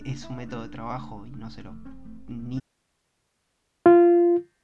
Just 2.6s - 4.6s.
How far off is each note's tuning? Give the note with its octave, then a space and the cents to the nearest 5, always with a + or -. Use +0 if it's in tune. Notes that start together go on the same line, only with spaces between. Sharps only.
F4 -15